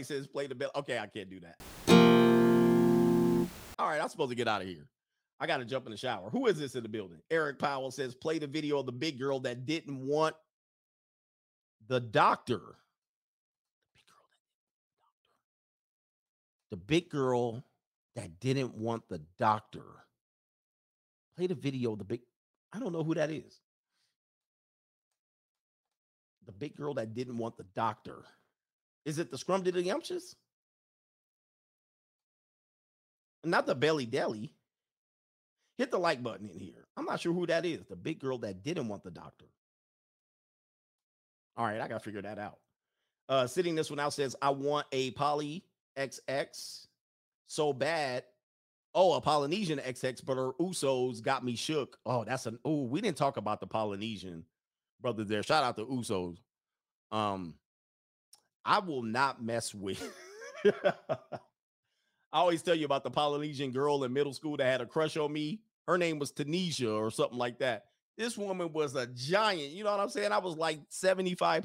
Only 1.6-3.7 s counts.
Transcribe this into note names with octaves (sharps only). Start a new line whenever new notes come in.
C3 F3 A#3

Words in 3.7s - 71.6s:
All right, I'm supposed to get out of here. I got to jump in the shower. Who is this in the building? Eric Powell says play the video of the big girl that didn't want the doctor. The big girl that didn't want the doctor. Play the video the big. I don't know who that is. The big girl that didn't want the doctor. Is it the scrum did? Not the belly deli. Hit the like button in here. I'm not sure who that is. The big girl that didn't want the doctor. All right, I gotta figure that out. Uh sitting this one out says, I want a poly XX so bad. Oh, a Polynesian XX, but her Usos got me shook. Oh, that's an oh, we didn't talk about the Polynesian brother there. Shout out to Usos. Um, I will not mess with. I always tell you about the Polynesian girl in middle school that had a crush on me. Her name was Tanisha or something like that. This woman was a giant. You know what I'm saying? I was like 75